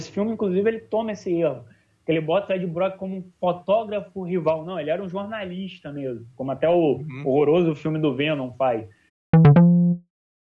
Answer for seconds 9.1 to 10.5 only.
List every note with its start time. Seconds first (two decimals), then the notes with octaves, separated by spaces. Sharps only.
9.33 E3
9.45 D3
9.56 F3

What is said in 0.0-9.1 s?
Esse filme, inclusive, ele toma esse erro. Ele bota o Ed Brock como um fotógrafo rival. Não, ele era um jornalista mesmo, como até o horroroso filme do Venom faz.